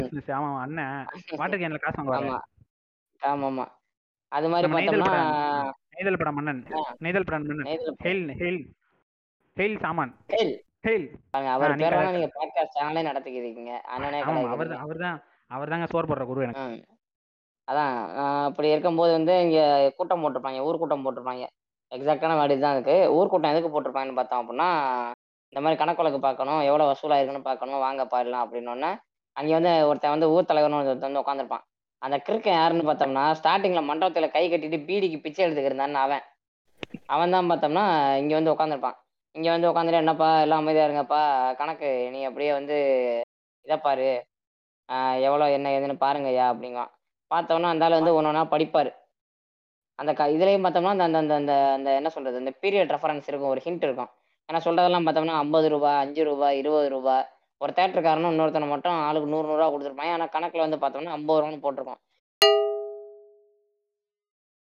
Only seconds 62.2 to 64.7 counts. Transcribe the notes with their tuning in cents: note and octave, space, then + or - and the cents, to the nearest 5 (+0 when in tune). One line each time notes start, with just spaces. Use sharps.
G#4 -10 E5 -10 G5 +20